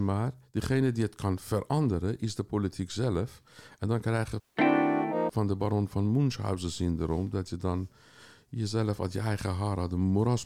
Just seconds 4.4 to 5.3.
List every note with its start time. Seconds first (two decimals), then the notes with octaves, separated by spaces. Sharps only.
4.59 D#3 A3 C4 D4 E4 F#4 G5
5.09 F3 A#3 D#4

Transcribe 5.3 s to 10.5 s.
van de baron van Munchausen syndroom dat je dan jezelf uit je eigen haar uit een moeras